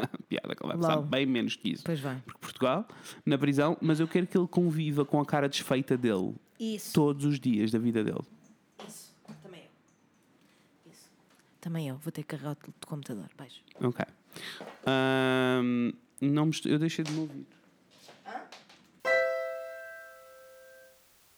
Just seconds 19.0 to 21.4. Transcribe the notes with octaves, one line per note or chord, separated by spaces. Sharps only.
C5 E5 B6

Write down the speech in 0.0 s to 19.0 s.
Piada, que ele vai passar bem menos que isso. Pois vai. Porque Portugal, na prisão, mas eu quero que ele conviva com a cara desfeita dele Isso. todos os dias da vida dele. Isso. Também eu. Isso. Também eu. Vou ter que carregar o computador. Beijo. Ok. Ahm, não me eu deixei de me ouvir.